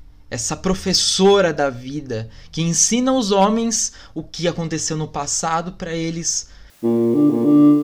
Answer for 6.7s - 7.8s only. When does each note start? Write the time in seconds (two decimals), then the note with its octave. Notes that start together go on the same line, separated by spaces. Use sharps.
6.83 A#2
7.14 D3
7.30 A#2
7.44 D3